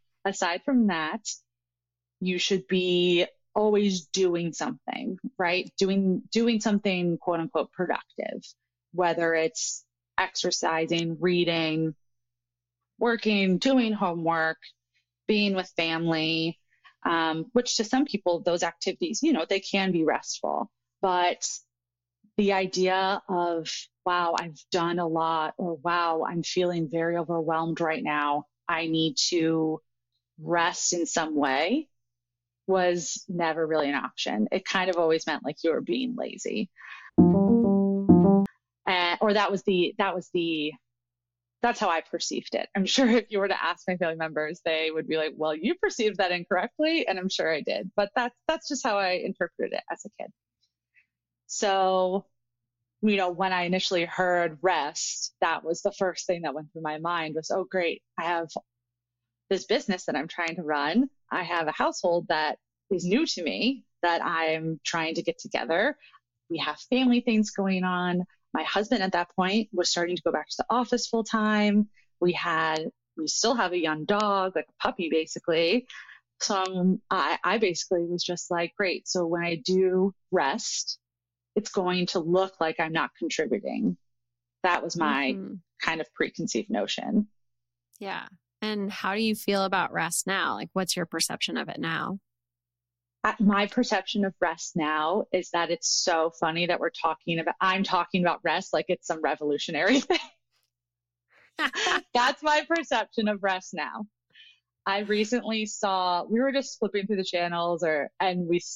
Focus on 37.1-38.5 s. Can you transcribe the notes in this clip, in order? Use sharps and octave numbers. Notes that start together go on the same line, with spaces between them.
F3
G3
A#3
G3
F3
G3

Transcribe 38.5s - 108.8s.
Uh, or that was the, that was the that's how I perceived it. I'm sure if you were to ask my family members, they would be like, well, you perceived that incorrectly. And I'm sure I did, but that's, that's just how I interpreted it as a kid. So, you know, when I initially heard rest, that was the first thing that went through my mind was, oh, great. I have this business that I'm trying to run. I have a household that is new to me that I'm trying to get together. We have family things going on my husband at that point was starting to go back to the office full time. We had, we still have a young dog, like a puppy basically. So um, I, I basically was just like, great. So when I do rest, it's going to look like I'm not contributing. That was my mm-hmm. kind of preconceived notion. Yeah. And how do you feel about rest now? Like, what's your perception of it now? My perception of rest now is that it's so funny that we're talking about, I'm talking about rest like it's some revolutionary thing. That's my perception of rest now. I recently saw, we were just flipping through the channels or, and we,